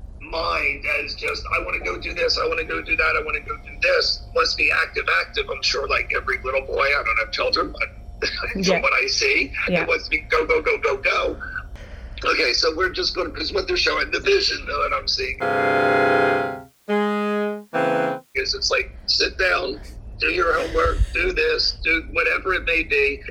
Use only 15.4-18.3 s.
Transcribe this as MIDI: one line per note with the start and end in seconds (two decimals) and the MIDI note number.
15.41 16.63 38
15.41 16.63 43
15.41 16.63 48
15.41 16.63 68
15.41 16.63 77
16.89 17.59 56
17.74 18.12 49
17.74 18.12 52
17.74 18.12 58
17.74 18.12 60
17.74 18.12 71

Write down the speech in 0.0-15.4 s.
mind as just I want to go do this, I want to go do that, I want to go do this. Must be active, active. I'm sure, like every little boy. I don't have children, but from Yeah. what I see, Yeah. it must be go, go, go, go, go. Okay, so we're just going to because what they're showing the vision that I'm seeing